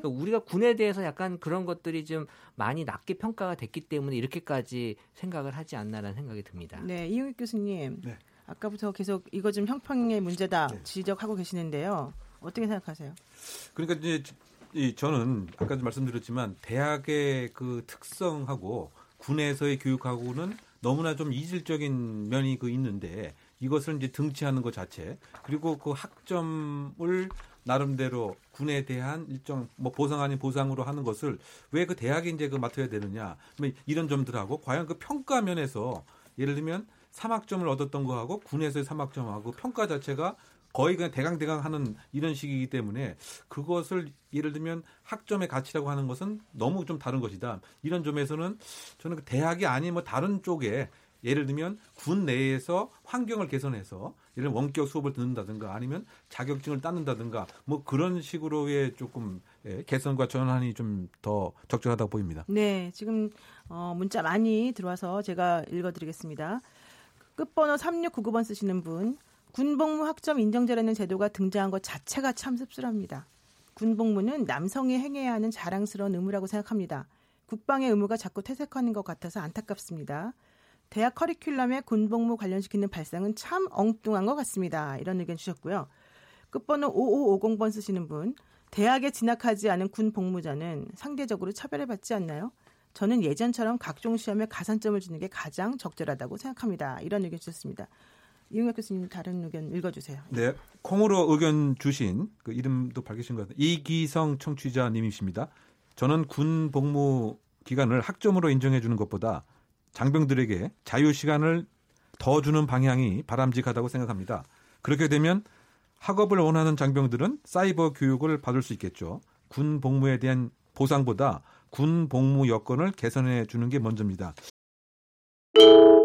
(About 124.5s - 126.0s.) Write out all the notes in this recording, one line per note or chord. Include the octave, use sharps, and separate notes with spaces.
E4 G#4 A4 G7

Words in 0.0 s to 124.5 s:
그러니까 우리가 군에 대해서 약간 그런 것들이 좀 많이 낮게 평가가 됐기 때문에 이렇게까지 생각을 하지 않나라는 생각이 듭니다. 네, 이용익 교수님. 네. 아까부터 계속 이거 좀 형평의 문제다 지적하고 계시는데요. 어떻게 생각하세요? 그러니까 이제 이 저는 아까도 말씀드렸지만 대학의 그 특성하고 군에서의 교육하고는 너무나 좀 이질적인 면이 그 있는데 이것을 이제 등치하는 것 자체 그리고 그 학점을 나름대로 군에 대한 일정 뭐 보상 아닌 보상으로 하는 것을 왜 그 대학이 이제 그 맡아야 되느냐 뭐 이런 점들하고 과연 그 평가 면에서 예를 들면 3학점을 얻었던 거하고 군에서의 3학점하고 평가 자체가 거의 그냥 대강대강 하는 이런 식이기 때문에 그것을 예를 들면 학점의 가치라고 하는 것은 너무 좀 다른 것이다. 이런 점에서는 저는 그 대학이 아닌 뭐 다른 쪽에 예를 들면 군 내에서 환경을 개선해서 예를 원격 수업을 듣는다든가 아니면 자격증을 따는다든가 뭐 그런 식으로의 조금 예, 개선과 전환이 좀 더 적절하다고 보입니다. 네, 지금 어, 문자 많이 들어와서 제가 읽어드리겠습니다. 끝번호 3699번 쓰시는 분, 군복무 학점 인정제라는 제도가 등장한 것 자체가 참 씁쓸합니다. 군복무는 남성이 행해야 하는 자랑스러운 의무라고 생각합니다. 국방의 의무가 자꾸 퇴색하는 것 같아서 안타깝습니다. 대학 커리큘럼에 군복무 관련시키는 발상은 참 엉뚱한 것 같습니다. 이런 의견 주셨고요. 끝번호 5550번 쓰시는 분, 대학에 진학하지 않은 군 복무자는 상대적으로 차별을 받지 않나요? 저는 예전처럼 각종 시험에 가산점을 주는 게 가장 적절하다고 생각합니다. 이런 의견 주셨습니다. 이용혁 교수님 다른 의견 읽어주세요. 네, 콩으로 의견 주신 그 이름도 밝히신 것 같아요. 이기성 청취자님이십니다. 저는 군 복무 기간을 학점으로 인정해 주는 것보다 장병들에게 자유 시간을 더 주는 방향이 바람직하다고 생각합니다. 그렇게 되면 학업을 원하는 장병들은 사이버 교육을 받을 수 있겠죠. 군 복무에 대한 보상보다 군 복무 여건을 개선해 주는 게 먼저입니다.